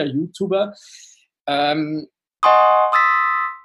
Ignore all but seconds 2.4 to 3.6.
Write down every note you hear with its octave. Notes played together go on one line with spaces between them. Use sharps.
D#5 F#5 G#5 C6 C#6 D#6
C6 D#6 E6 A6 B6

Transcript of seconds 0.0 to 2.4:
YouTuber, ähm,